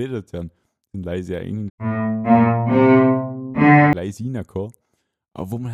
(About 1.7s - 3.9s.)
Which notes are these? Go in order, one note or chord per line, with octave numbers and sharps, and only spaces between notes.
A2
A#2
C3
D3